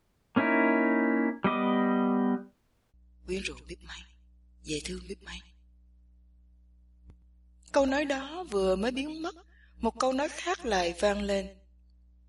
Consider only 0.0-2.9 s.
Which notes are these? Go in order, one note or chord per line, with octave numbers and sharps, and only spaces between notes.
A#3 C#4 D#4 E4 A#4
G3 B3 D#5 D6